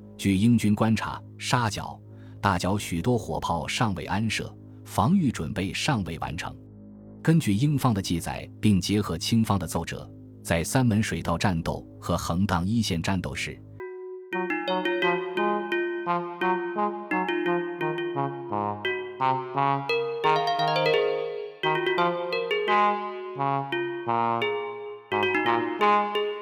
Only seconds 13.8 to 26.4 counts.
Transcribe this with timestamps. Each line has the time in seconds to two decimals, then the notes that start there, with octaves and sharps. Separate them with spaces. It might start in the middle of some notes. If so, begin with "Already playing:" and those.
Already playing: F#4
14.33 F#3 F4
14.50 D#4
14.68 F#3 C#5
14.85 F4
15.02 F3 F#4
15.37 G#3 F4
15.72 F4
16.06 F3
16.41 F#3 F4
16.76 G#3
17.11 F#3 D#4
17.29 F4
17.46 F3 F4
17.81 D#3 F4
17.98 F4
18.15 C#3
18.50 G#2
18.85 F#4
19.20 C3
19.55 C#3
19.89 A#4
20.24 D#3 G#4
20.36 F5
20.47 F5
20.59 D#3 F5
20.68 D#5
20.76 C5
20.86 A#4
20.94 G#4
21.63 D#3 F#4
21.75 F4
21.87 F#4
21.98 F3 C5
22.33 A#4
22.51 G#4
22.68 G#3 F#4
23.37 C#3
23.72 F4
24.07 A#2
24.42 G#4
25.12 G#2 F#4
25.23 F#4
25.35 D#4
25.46 A#2 F4
25.80 G#3 G#4
26.15 G#4